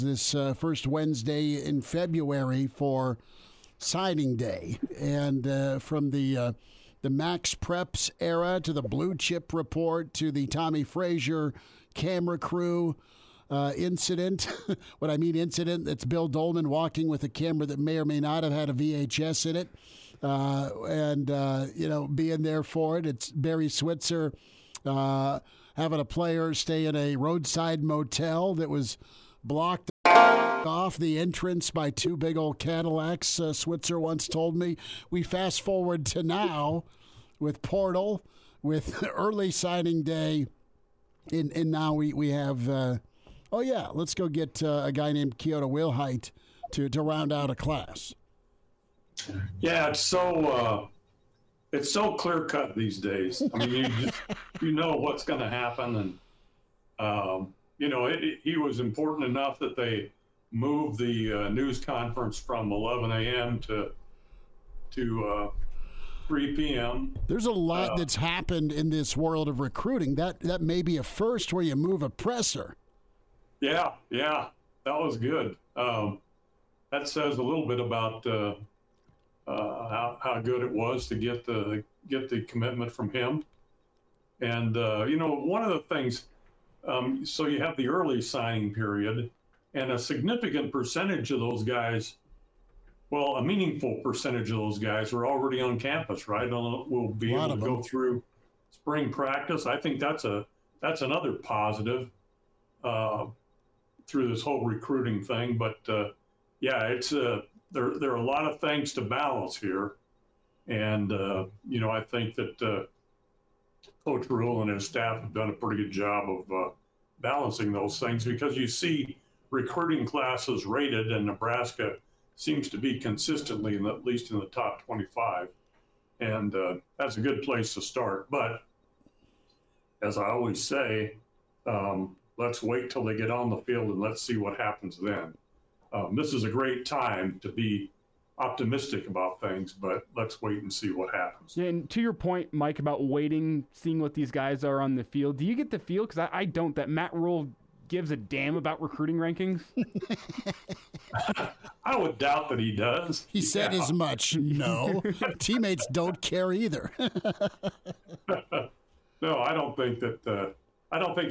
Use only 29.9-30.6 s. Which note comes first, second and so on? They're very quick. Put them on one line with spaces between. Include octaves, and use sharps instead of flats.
F3 C3 A#3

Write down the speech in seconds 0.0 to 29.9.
this uh, first Wednesday in February for signing day, and uh, from the uh, the Max Preps era to the Blue Chip Report to the Tommie Frazier camera crew. Uh, incident. what I mean, incident. That's Bill Dolman walking with a camera that may or may not have had a VHS in it, uh, and uh, you know, being there for it. It's Barry Switzer uh, having a player stay in a roadside motel that was blocked